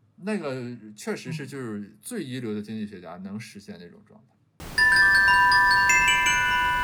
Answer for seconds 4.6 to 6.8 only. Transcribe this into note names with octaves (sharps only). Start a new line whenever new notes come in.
B5 A6
G6
A6
D6
G6
B5
G6
D6 A6
G6
B5
C7 E7
B5
D7 F#7
F#6 D7 F#7
B5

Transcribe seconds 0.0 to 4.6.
那个确实是就是最一流的经济学家能实现那种状态，